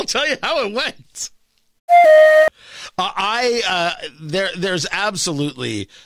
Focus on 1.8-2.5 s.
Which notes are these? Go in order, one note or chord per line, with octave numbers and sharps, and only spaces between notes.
F5
D#5